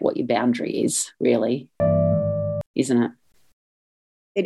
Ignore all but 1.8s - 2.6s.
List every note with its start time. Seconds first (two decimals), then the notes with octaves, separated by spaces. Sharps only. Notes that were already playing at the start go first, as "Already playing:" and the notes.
Already playing: G#1 G2 E3 G3 A#3 D5 E5
2.11 A1 G#2 D#3 G#3